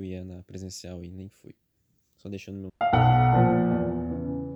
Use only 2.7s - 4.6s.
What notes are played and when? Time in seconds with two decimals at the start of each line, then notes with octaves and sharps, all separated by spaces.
2.81 F5
2.93 B1 F#5
3.32 A#2 F3
3.71 E2
4.10 C#3 E3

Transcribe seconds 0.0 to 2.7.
eu ia na presencial e nem fui só deixando meu